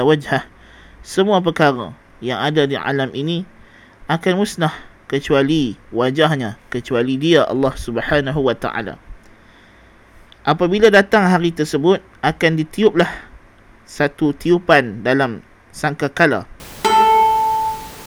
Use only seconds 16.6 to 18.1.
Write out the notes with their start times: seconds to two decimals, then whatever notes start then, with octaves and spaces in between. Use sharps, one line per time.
16.85 A4